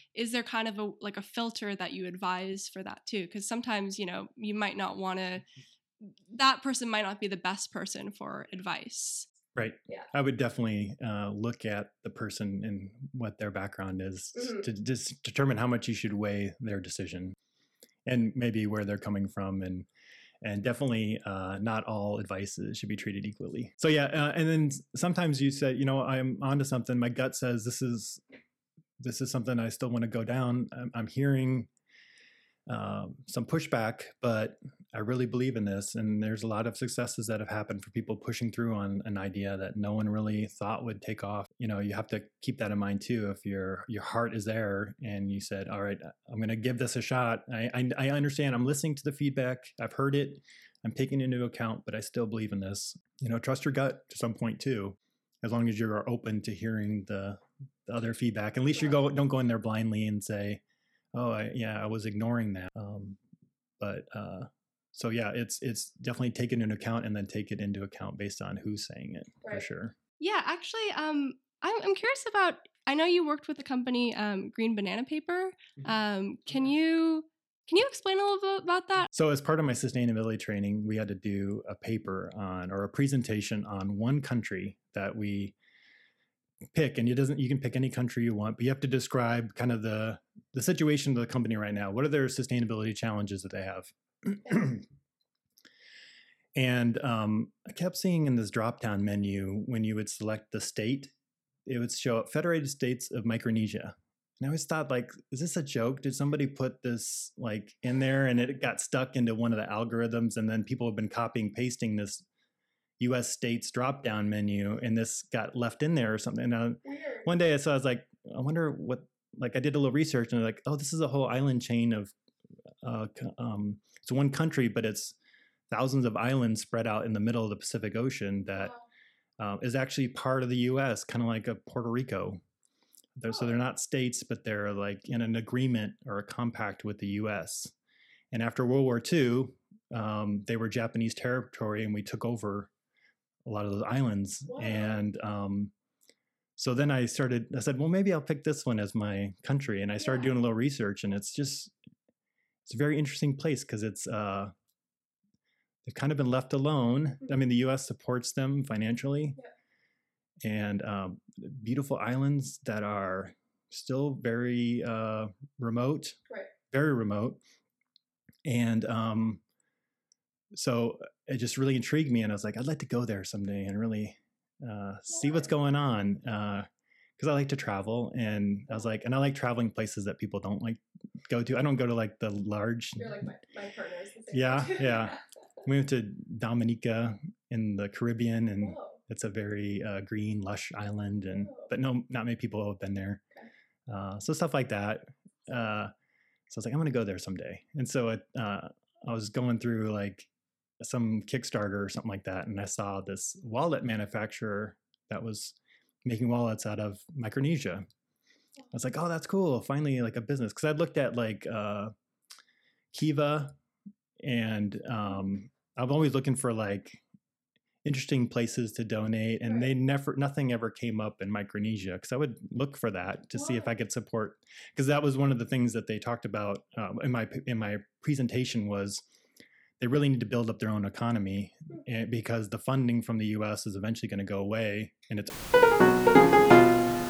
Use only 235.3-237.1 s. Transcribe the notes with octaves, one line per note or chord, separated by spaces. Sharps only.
B4
A#4
G#4
B2 F#3 F#4
A#4
C#3 F3 G#4
G#4
B2 F4